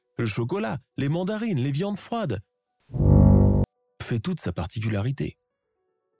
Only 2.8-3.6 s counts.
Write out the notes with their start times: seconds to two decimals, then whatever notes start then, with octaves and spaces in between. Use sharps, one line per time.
2.92 G1 C#2